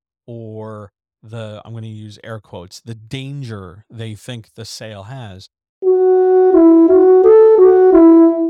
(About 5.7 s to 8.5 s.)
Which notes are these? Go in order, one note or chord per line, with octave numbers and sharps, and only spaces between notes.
F#4
E4
F#4
A4
F#4
E4